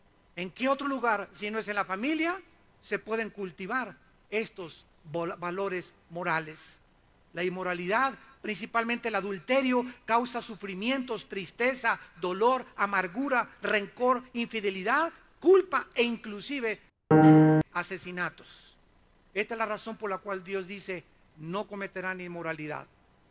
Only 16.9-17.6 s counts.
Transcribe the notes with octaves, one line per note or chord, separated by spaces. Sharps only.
D#3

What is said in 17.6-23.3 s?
asesinatos. Esta es la razón por la cual Dios dice, no cometerán inmoralidad.